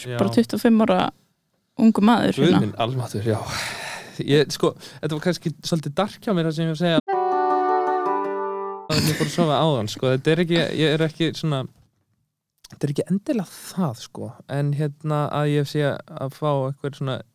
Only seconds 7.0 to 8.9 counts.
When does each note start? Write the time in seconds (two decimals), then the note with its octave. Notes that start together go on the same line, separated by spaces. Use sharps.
7.08 G4
7.13 G3 F#4
7.32 D4
7.50 D4
7.68 A4
7.87 D4
8.06 G3
8.24 G3